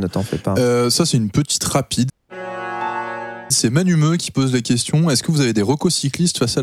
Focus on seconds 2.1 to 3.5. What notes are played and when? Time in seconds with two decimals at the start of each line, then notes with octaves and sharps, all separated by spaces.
2.31 A#2 F#3 G#5
2.81 A5